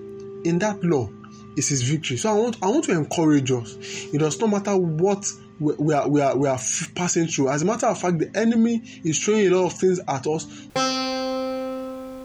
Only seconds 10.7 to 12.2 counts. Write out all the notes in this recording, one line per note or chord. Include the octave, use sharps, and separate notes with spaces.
C4